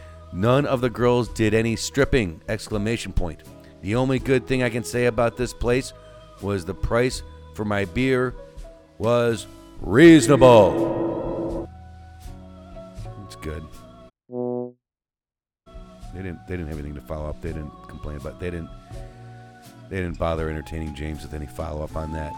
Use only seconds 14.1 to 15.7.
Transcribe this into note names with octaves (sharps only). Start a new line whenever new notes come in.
B2